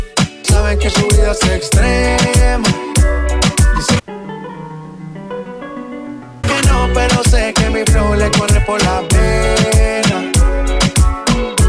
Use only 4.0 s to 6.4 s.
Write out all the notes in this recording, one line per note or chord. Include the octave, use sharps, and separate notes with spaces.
G3 G#4
D#3 A4
F#2
B4
D#3 A#4
D#3
F#2
D#3
G3
F#3 B4
B3
D4 C#5
B3
D4
B2
B2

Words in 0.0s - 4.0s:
saben que su vida es extrema. Dice